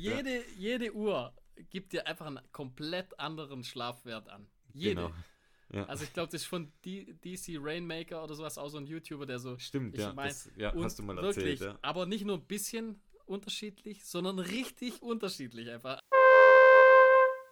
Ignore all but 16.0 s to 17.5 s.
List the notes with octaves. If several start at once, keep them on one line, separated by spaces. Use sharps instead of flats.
C5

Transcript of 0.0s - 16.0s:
ja. jede, jede Uhr gibt dir einfach einen komplett anderen Schlafwert an. Jede. Genau. Ja. Also ich glaube, das ist von D DC Rainmaker oder sowas, auch so ein YouTuber, der so. Stimmt, ich ja, mein, das- ja, hast du mal wirklich, erzählt, ja. Aber nicht nur ein bisschen unterschiedlich, sondern richtig unterschiedlich einfach.